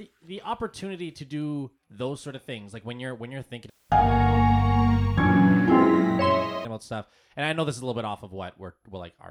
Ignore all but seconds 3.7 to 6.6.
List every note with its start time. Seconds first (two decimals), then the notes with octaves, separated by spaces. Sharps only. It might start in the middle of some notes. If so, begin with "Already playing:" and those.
3.92 G1 A#3 F5 F#5 G#5 A#5 C#6
5.17 F#2 A#2 E3 F#3 C#4 D4 G#6
5.68 A#2 G#3 C4 E4 F4 G#4 A#6 B6
6.19 C#5 D#5 E5 C6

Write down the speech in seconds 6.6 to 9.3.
about stuff and i know this is a little bit off of what we're well, like our